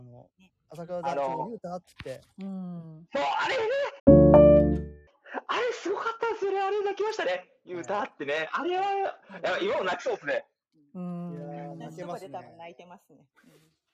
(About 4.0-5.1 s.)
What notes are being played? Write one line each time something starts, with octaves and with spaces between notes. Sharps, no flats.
D2 D3 F3 C#5
D5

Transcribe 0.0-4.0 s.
あのね、朝倉大あの地ユータって。うん。そう、あれね、